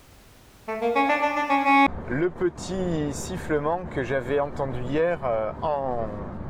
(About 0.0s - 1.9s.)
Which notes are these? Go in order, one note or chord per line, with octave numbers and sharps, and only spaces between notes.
A3
A#3
C#4
D4
D4
D4
C#4
C#4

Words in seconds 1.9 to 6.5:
le petit sifflement que j'avais entendu hier euh, en,